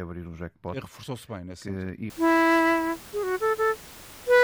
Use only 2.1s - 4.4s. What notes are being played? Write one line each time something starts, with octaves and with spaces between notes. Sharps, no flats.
E4
G#4
F#4
A4
A4
B4